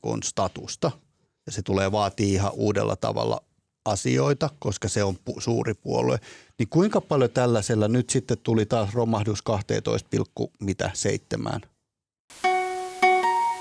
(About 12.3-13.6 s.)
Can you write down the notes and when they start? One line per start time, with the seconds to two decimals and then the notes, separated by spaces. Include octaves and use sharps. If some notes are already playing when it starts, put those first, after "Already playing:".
12.44 F#4
13.02 F#4
13.23 A#5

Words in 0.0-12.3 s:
kuin statusta. Ja se tulee vaatii ihan uudella tavalla asioita, koska se on pu- suuri puolue. Niin kuinka paljon tällaisella nyt sitten tuli taas romahdus 12,7